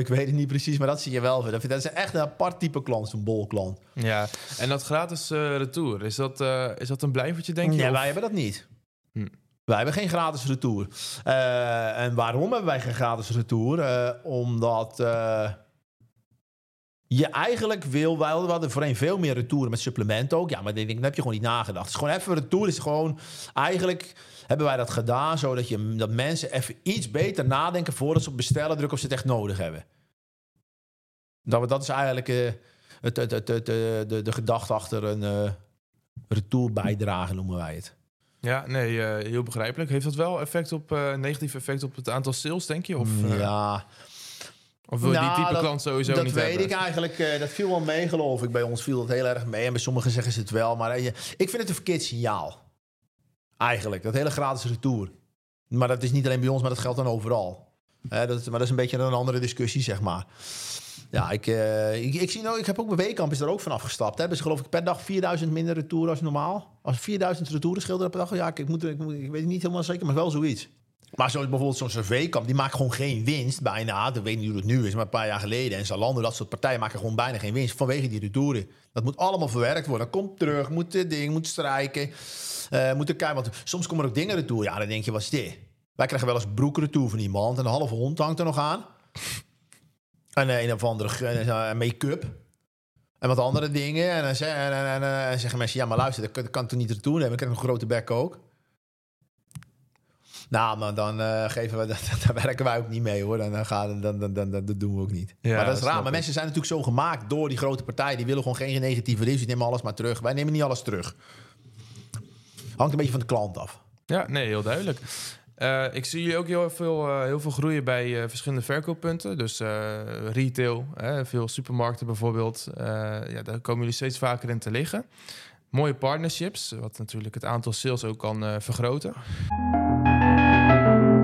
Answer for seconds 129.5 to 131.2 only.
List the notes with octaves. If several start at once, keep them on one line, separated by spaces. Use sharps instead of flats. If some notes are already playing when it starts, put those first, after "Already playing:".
Already playing: E2 G#3 G#5
B3
D4 F5
B2
E2 G#5
B3 A5
D4 G#5
B2 G#5
C3 E5
A3
C3